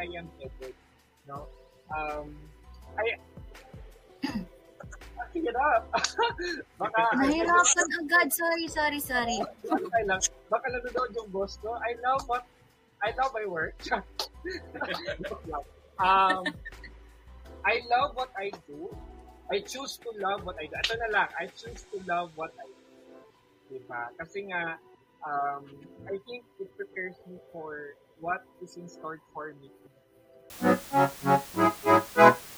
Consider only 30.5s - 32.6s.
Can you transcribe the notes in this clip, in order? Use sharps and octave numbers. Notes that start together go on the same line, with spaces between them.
G#2 F#3 B3
C#3 F#3 C#4
C#3 F#3 C#4
G#2 F#3 E4 G#4
G#2 F#3 E4 G#4
B2 G#3 E4 G#4 B4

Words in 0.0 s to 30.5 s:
I am headed, no? Um, I, hirap. Baka, Nahirapan agad. Sorry, sorry, sorry. Okay lang. Baka nanonood yung boss ko. I love what, I love my work. um, I love what I do. I choose to love what I do. Ito na lang. I choose to love what I do. Diba? Kasi nga, um, I think it prepares me for what is in store for me.